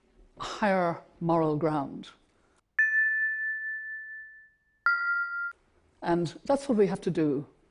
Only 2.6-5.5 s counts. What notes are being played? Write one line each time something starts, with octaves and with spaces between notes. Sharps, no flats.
A6
F6